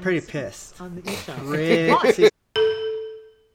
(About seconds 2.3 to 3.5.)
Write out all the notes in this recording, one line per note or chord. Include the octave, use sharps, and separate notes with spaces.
A4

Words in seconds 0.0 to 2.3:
pretty pissed. on the eShop. Pretty